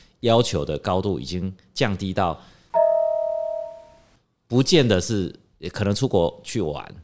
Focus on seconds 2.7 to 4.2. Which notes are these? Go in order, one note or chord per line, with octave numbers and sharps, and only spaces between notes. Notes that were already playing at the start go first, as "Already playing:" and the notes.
D#5 E5 A#5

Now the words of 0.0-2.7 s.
要求的高度已经降低到，